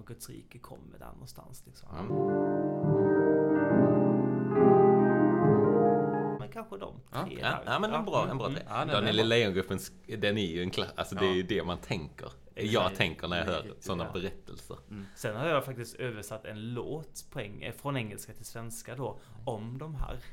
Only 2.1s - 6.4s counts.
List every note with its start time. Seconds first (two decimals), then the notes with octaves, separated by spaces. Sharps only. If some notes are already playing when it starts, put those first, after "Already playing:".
Already playing: D3 G3 F4
2.28 D4
2.40 D#4
2.83 D3 G3 D4
2.94 D#4
3.05 D#4
3.16 A#4
3.26 D#4
3.49 D#4
3.55 D4
3.70 C3 F3 G#3
4.51 G#4
4.55 C3 F3 G#3 G4
4.99 D#4
5.09 F4
5.20 D#4
5.31 F4
5.42 D3 G#3 G#4
5.52 G#4
5.64 A#4
5.75 F5
5.85 G#5
6.13 G#5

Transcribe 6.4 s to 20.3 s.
men kanske de Ja. tre Ja, där. ja men en bra, mm, en bra mm. Ja, Daniel Lejongruppen, den är ju en klass, alltså det är ju det man tänker. Jag tänker när jag hör sådana ja. berättelser. Sen har jag faktiskt översatt en låt på eng- från engelska till svenska då. Om de här